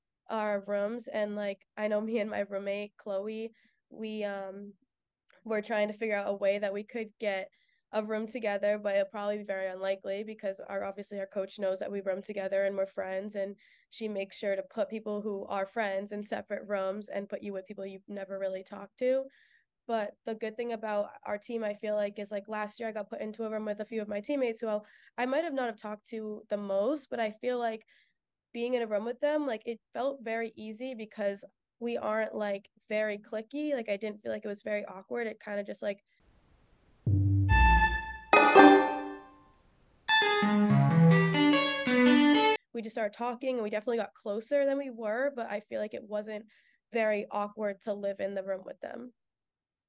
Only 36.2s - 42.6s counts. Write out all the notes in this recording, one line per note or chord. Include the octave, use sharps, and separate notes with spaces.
G2
A#1 A5
D4 G#4
D4 G4 C5 G5 A5
A5
G#4
G#3
C#3
E3
G4
D4
C#5
B3
D4
A4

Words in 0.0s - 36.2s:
our rooms and like i know me and my roommate chloe we um were trying to figure out a way that we could get a room together, but it'll probably be very unlikely because our obviously our coach knows that we room together and we're friends and she makes sure to put people who are friends in separate rooms and put you with people you've never really talked to. But the good thing about our team, I feel like, is like last year I got put into a room with a few of my teammates who I might have not have talked to the most, but I feel like being in a room with them, like it felt very easy because we aren't like very clicky. Like I didn't feel like it was very awkward. It kind of just like